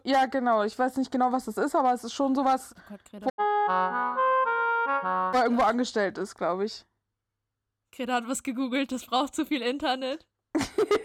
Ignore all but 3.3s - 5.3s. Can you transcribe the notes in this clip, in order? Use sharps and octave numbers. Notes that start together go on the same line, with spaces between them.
G#4
F#3
B3
C5
A#4
C#4
F#3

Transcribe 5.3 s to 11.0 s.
er irgendwo angestellt ist, glaube ich. Greta hat was gegoogelt, das braucht zu viel Internet.